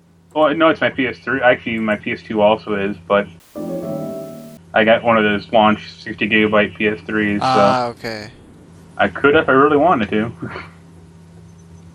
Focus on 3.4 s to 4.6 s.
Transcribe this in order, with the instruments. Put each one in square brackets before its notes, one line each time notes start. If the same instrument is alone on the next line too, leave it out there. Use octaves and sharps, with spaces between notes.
[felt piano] F3 A3 C4 D#4 D5
C#5
D#3 G3 A#3 C#4 E5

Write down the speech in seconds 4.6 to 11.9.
I got one of those launch 60 gigabyte PS3s, so Ah, okay. I could if I really wanted to.